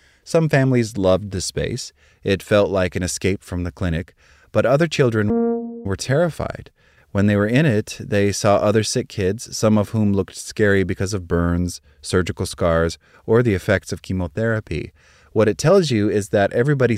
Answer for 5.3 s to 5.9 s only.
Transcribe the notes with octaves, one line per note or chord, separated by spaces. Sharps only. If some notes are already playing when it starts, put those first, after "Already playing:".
Already playing: A#3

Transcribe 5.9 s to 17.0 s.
were terrified. When they were in it, they saw other sick kids, some of whom looked scary because of burns, surgical scars, or the effects of chemotherapy What it tells you is that everybody